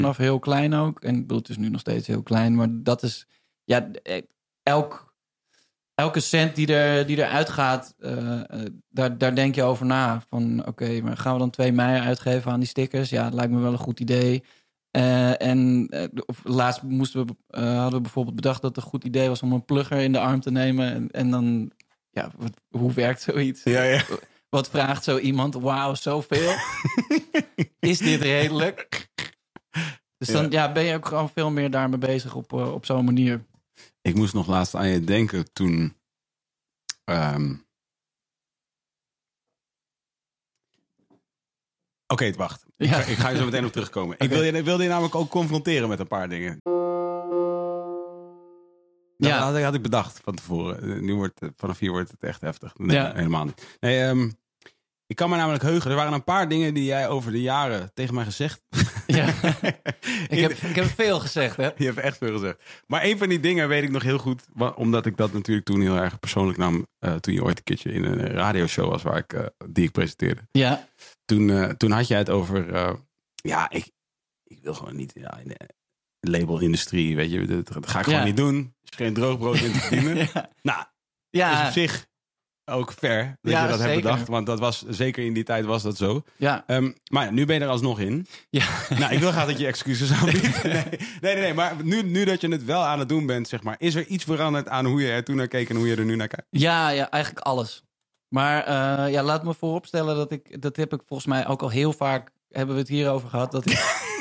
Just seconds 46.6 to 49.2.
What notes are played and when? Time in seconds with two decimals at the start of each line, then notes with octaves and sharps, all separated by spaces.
46.66 F3
47.30 F3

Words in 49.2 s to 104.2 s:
Dat Ja. had, ik- had ik bedacht van tevoren. Eh, Nu wordt, het- vanaf hier wordt het echt heftig. Nee, Ja. helemaal niet. Nee, ehm, ik kan me namelijk heugen. Er waren een paar dingen die jij over de jaren tegen mij gezegd Ja. ik, heb, ik heb veel gezegd, hè? Je hebt echt veel gezegd. Maar een van die dingen weet ik nog heel goed. Omdat ik dat natuurlijk toen heel erg persoonlijk nam. eh, toen je ooit een keertje in een radioshow was waar ik, eh, die ik presenteerde. Ja. Toen, eh, toen had jij het over. ja, ik, ik wil gewoon niet ja, in de labelindustrie. Weet je, dat, dat ga ik gewoon Ja. niet doen. Is geen droogbrood in te verdienen. Ja. Nou, Ja. is op zich ook fair dat Ja, je dat hebt zeker. bedacht. Want dat was zeker in die tijd was dat zo. Ja. Ehm, maar ja, nu ben je er alsnog in. Ja. Nou, ik wil graag dat je excuses aanbiedt. Nee, nee, nee, nee. Maar nu, nu dat je het wel aan het doen bent, zeg maar, is er iets veranderd aan hoe je er toen naar keek en hoe je er nu naar kijkt? Ja, ja, eigenlijk alles. Maar eh, ja, laat me vooropstellen dat ik, dat heb ik volgens mij ook al heel vaak, hebben we het hierover gehad, dat ik,